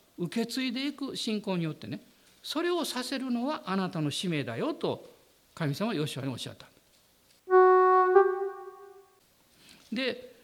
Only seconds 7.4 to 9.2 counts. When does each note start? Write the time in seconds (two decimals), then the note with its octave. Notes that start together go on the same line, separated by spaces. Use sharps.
7.50 F#4
8.15 G4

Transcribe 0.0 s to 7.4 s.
受け継いでいく信仰によってねそれをさせるのはあなたの使命だよと神様はヨシュアにおっしゃった。